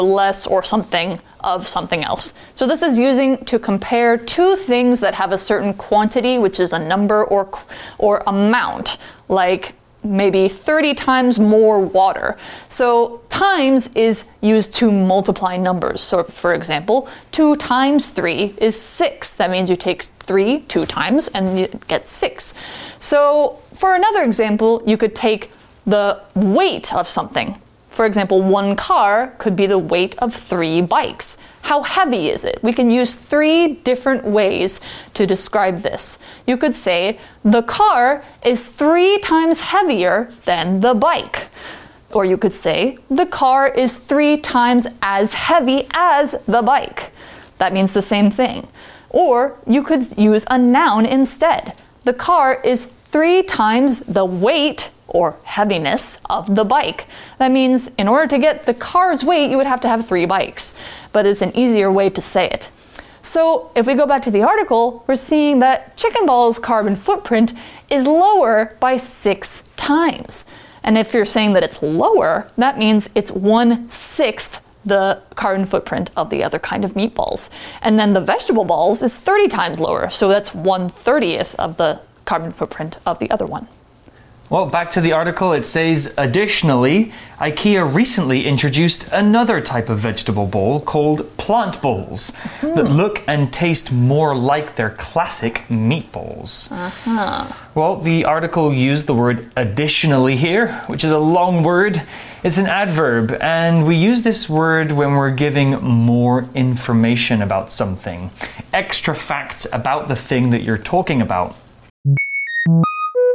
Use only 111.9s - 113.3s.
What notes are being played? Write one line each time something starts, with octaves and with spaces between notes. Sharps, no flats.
C#3
C#7
A#6
E3
D#6
B4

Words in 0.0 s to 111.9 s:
less or something of something else. So this is using to compare two things that have a certain quantity, which is a number or or amount, like maybe 30 times more water. So times is used to multiply numbers. So for example, 2 times 3 is 6. That means you take 3 two times and you get 6. So for another example, you could take the weight of something. for example, one car could be the weight of three bikes. How heavy is it? We can use three different ways to describe this. You could say, the car is three times heavier than the bike. Or you could say, the car is three times as heavy as the bike. That means the same thing. Or you could use a noun instead. The car is three times the weight or heaviness of the bike. That means in order to get the car's weight, you would have to have three bikes, but it's an easier way to say it. So, if we go back to the article, we're seeing that Chicken Ball's carbon footprint is lower by six times. And if you're saying that it's lower, that means it's one sixth the carbon footprint of the other kind of meatballs. And then the vegetable balls is 30 times lower, so that's one thirtieth of the carbon footprint of the other one. Well, back to the article, it says additionally, IKEA recently introduced another type of vegetable bowl called plant bowls mm-hmm. that look and taste more like their classic meatballs. Uh-huh. Well, the article used the word additionally here, which is a long word. It's an adverb, and we use this word when we're giving more information about something, extra facts about the thing that you're talking about.